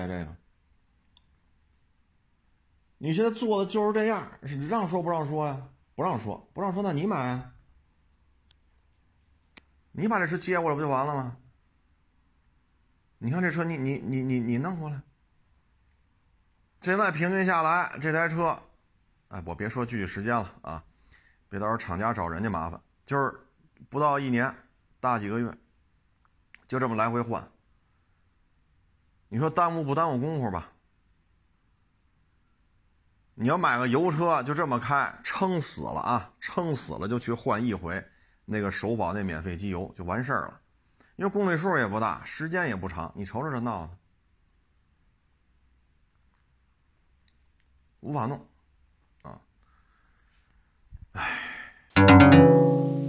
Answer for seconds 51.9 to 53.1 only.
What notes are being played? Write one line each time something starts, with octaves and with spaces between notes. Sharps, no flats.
G2
F#2
C#3
E3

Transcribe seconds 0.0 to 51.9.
这个，你现在做的就是这样，是让说不让说呀？不让说，不让说，那你买啊，你把这车接过来不就完了吗？你看这车，你你你你你弄过来。现在平均下来，这台车，哎，我别说具体时间了啊，别到时候厂家找人家麻烦。就是不到一年，大几个月，就这么来回换。你说耽误不耽误功夫吧？你要买个油车，就这么开，撑死了啊，撑死了就去换一回那个首保那免费机油就完事儿了。因为公里数也不大，时间也不长，你瞅瞅这闹的，无法弄，唉，